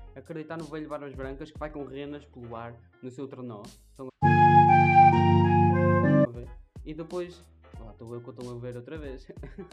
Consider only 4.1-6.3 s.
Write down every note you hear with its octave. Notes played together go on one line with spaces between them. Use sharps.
G2 D3 F3 A#3 F4 G#5
G5
G2 D3 F3 A#3 F4 A#5
G#5
C5
D3 G3 C4 D#4 D5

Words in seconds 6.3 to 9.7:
a ver? E depois, lá estou eu que estou a ver outra vez.